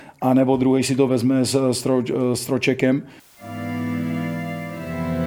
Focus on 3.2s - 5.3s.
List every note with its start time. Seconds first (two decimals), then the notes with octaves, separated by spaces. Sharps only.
3.39 G#2 E3 B3 E4 D5 F5
4.07 D5 F5
4.74 F2 C3 E3 B3 E4 C5 E5